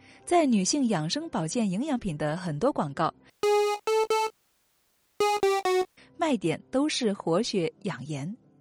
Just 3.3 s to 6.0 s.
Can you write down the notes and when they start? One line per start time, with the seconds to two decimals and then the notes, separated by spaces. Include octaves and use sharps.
3.43 G#4
3.87 A4
4.10 A4
5.20 G#4
5.43 G4
5.65 F#4